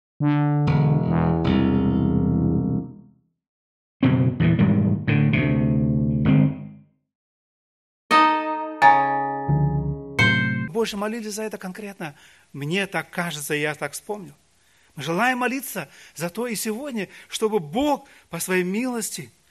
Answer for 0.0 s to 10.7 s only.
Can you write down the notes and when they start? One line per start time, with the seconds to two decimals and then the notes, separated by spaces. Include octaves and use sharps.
0.20 D3
0.67 E1
1.07 E2
1.44 E1 C2
4.03 F#1 B2 C4
4.40 E2 A#2 E3
4.59 E1 G#2 D#3 G3
5.07 A2 D3
5.33 D2 C3
6.25 G1 G#3 C4
8.11 D#4 A4 D#5
8.82 C#3 G#5 A#5 A6
9.48 C#2 D3 F3
10.19 A2 C3 F#3 C5 C#7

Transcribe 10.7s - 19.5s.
больше молились за это конкретно. Мне так кажется, я так вспомнил. Мы желаем молиться за то и сегодня, чтобы Бог по своей милости